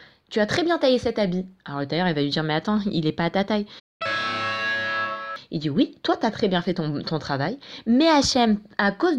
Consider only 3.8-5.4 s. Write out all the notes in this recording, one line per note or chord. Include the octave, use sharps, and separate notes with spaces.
C#5 E5